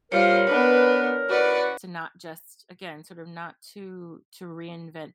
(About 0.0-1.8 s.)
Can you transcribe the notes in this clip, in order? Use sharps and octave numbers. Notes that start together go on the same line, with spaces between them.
A#2 G3 F4 A#4 C5 C#5
B3 C4 D4 B4
E3 C#4 F#4 B4 D5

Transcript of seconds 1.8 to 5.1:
to not just again sort of not to to reinvent